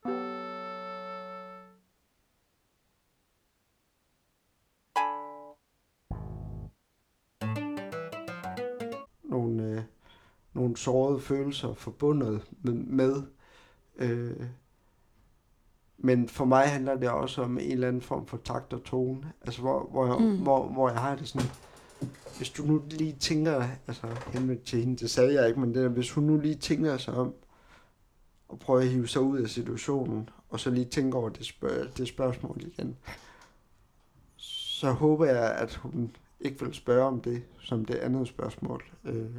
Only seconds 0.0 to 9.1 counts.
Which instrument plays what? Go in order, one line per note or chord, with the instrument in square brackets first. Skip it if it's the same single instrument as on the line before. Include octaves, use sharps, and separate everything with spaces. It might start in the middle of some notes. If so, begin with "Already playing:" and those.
[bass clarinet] F#3 [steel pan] B3 G4 [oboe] A4
[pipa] D3 G#5 B5
[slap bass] G#1 E2 B2
[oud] A2
D4
G3
E3
E4
F3
F#2
B3
A#3
C#4